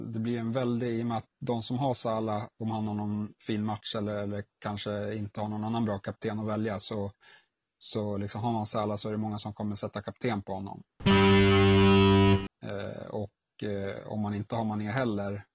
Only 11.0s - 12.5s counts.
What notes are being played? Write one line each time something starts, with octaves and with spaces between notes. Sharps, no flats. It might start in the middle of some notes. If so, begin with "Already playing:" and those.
G2 G3